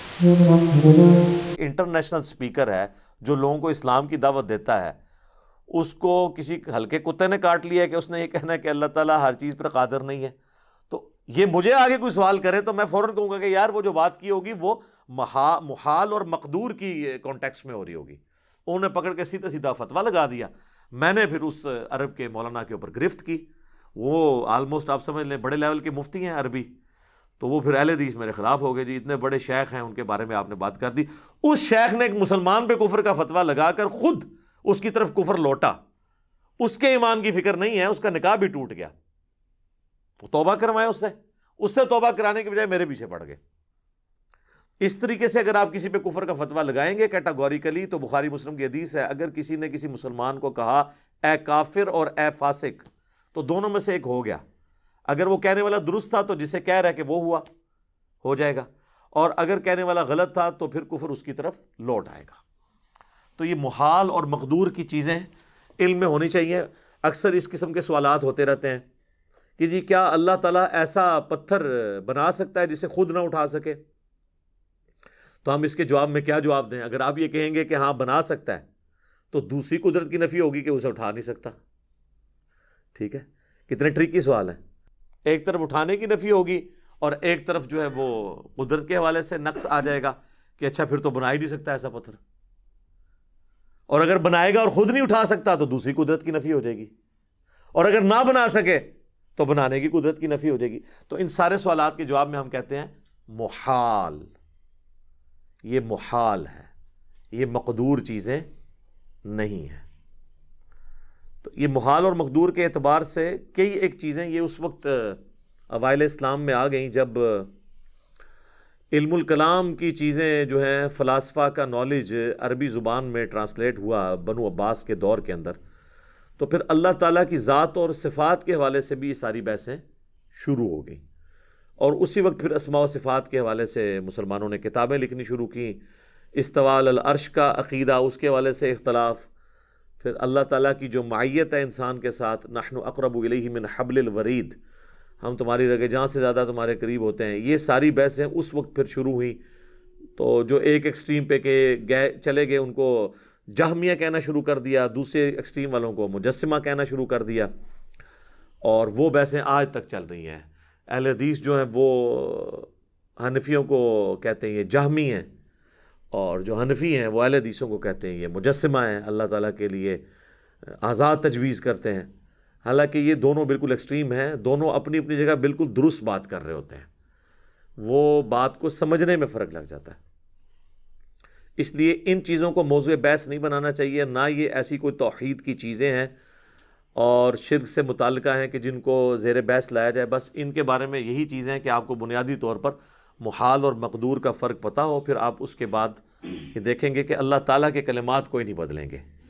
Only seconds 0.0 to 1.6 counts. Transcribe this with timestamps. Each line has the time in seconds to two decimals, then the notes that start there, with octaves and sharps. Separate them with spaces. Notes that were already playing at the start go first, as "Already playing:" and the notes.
0.20 F3
0.38 F3
0.46 E3
0.71 D3
0.82 D#3
0.95 F3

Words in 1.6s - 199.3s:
انٹرنیشنل اسپیکر ہے جو لوگوں کو اسلام کی دعوت دیتا ہے، اس کو کسی ہلکے کتے نے کاٹ لیا کہ اس نے یہ کہنا ہے کہ اللہ تعالیٰ ہر چیز پر قادر نہیں ہے۔ یہ مجھے آگے کوئی سوال کرے تو میں فوراً کہوں گا کہ یار وہ جو بات کی ہوگی وہ محال اور مقدور کی کانٹیکس میں ہو رہی ہوگی۔ انہوں نے پکڑ کے سیدھا سیدھا فتوا لگا دیا۔ میں نے پھر اس عرب کے مولانا کے اوپر گرفت کی۔ وہ آلموسٹ آپ سمجھ لیں بڑے لیول کے مفتی ہیں عربی۔ تو وہ پھر اہل حدیث میرے خلاف ہو گئے جی اتنے بڑے شیخ ہیں ان کے بارے میں آپ نے بات کر دی۔ اس شیخ نے ایک مسلمان پہ کفر کا فتوا لگا کر خود اس کی طرف کفر لوٹا۔ اس کے ایمان کی فکر نہیں ہے، اس کا نکاح بھی ٹوٹ گیا۔ وہ توبہ کروائے اس سے۔ اس سے توبہ کرانے کے بجائے میرے پیچھے پڑ گئے۔ اس طریقے سے اگر آپ کسی پہ کفر کا فتوا لگائیں گے کیٹاگوریکلی، تو بخاری مسلم کی حدیث ہے، اگر کسی نے کسی مسلمان کو کہا، اے کافر اور اے فاسق تو دونوں میں سے ایک ہو گیا۔ اگر وہ کہنے والا درست تھا، تو جسے کہہ رہا ہے کہ وہ ہوا، ہو جائے گا۔ اور اگر کہنے والا غلط تھا، تو پھر کفر اس کی طرف لوٹ آئے گا۔ تو یہ محال اور مقدور کی چیزیں علم میں ہونی چاہیے۔ اکثر اس قسم کے سوالات ہوتے رہتے ہیں۔ کہ جی کیا اللہ تعالیٰ ایسا پتھر بنا سکتا ہے جسے خود نہ اٹھا سکے؟ تو ہم اس کے جواب میں کیا جواب دیں؟ اگر آپ یہ کہیں گے کہ ہاں بنا سکتا ہے، تو دوسری قدرت کی نفی ہوگی کہ اسے اٹھا نہیں سکتا۔ ٹھیک ہے؟ کتنے ٹرکی سوال ہیں۔ ایک طرف اٹھانے کی نفی ہوگی اور ایک طرف جو ہے وہ قدرت کے حوالے سے نقص آ جائے گا کہ اچھا پھر تو بنا ہی نہیں سکتا ایسا پتھر۔ اور اگر بنائے گا اور خود نہیں اٹھا سکتا، تو دوسری قدرت کی نفی ہو جائے گی۔ اور اگر نہ بنا سکے تو بنانے کی قدرت کی نفی ہو جائے گی۔ تو ان سارے سوالات کے جواب میں ہم کہتے ہیں، محال۔ یہ محال ہے یہ مقدور چیزیں نہیں ہیں۔ تو یہ محال اور مقدور کے اعتبار سے کئی ایک چیزیں، یہ اس وقت اوائل اسلام میں آ گئیں جب علم الکلام کی چیزیں جو ہیں، فلاسفہ کا نالج عربی زبان میں ٹرانسلیٹ ہوا بنو عباس کے دور کے اندر۔ تو پھر اللہ تعالیٰ کی ذات اور صفات کے حوالے سے بھی یہ ساری بحثیں شروع ہو گئیں۔ اور اسی وقت پھر اسماء و صفات کے حوالے سے مسلمانوں نے کتابیں لکھنی شروع کیں استوال العرش کا عقیدہ، اس کے حوالے سے اختلاف۔ پھر اللہ تعالیٰ کی جو معیت ہے انسان کے ساتھ، نحن اقرب الیہ من حبل الورید۔ ہم تمہاری رگے جہاں سے زیادہ تمہارے قریب ہوتے ہیں۔ یہ ساری بحثیں اس وقت پھر شروع ہوئیں۔ تو جو ایک ایکسٹریم پہ کہ گئے، چلے گئے، ان کو جہمیہ کہنا شروع کر دیا، دوسرے ایکسٹریم والوں کو، مجسمہ کہنا شروع کر دیا۔ اور وہ بحثیں آج تک چل رہی ہیں۔ اہل حدیث جو ہیں، وہ حنفیوں کو کہتے ہیں یہ جہمی ہیں۔ اور جو حنفی ہیں، وہ اہل حدیثوں کو کہتے ہیں یہ مجسمہ ہیں۔ اللہ تعالیٰ کے لیے آزاد تجویز کرتے ہیں۔ حالانکہ یہ دونوں بالکل ایکسٹریم ہیں۔ دونوں اپنی اپنی جگہ بالکل درست بات کر رہے ہوتے ہیں۔ وہ بات کو سمجھنے میں فرق لگ جاتا ہے۔ اس لیے ان چیزوں کو موضوع بحث نہیں بنانا چاہیے، نہ یہ ایسی کوئی توحید کی چیزیں ہیں اور شرک سے متعلقہ ہیں کہ جن کو زیر بحث لایا جائے۔ بس ان کے بارے میں یہی چیزیں ہیں کہ آپ کو بنیادی طور پر محال اور مقدور کا فرق پتہ ہو، پھر آپ اس کے بعد یہ دیکھیں گے کہ اللہ تعالیٰ کے کلمات کوئی نہیں بدلیں گے۔